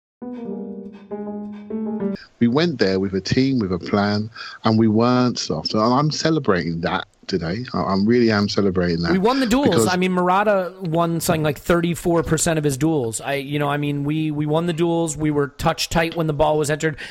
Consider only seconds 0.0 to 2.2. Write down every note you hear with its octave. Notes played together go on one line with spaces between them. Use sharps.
B3
A#3
G3
G#3
G#3
G#3
A3
G#3
G3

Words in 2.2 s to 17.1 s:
We went there with a team, with a plan, and we weren't soft. And I'm celebrating that today. I, I really am celebrating that. We won the duels. I mean, Morata won something like 34% of his duels. I, you know, I mean, we, we won the duels. We were touch tight when the ball was entered.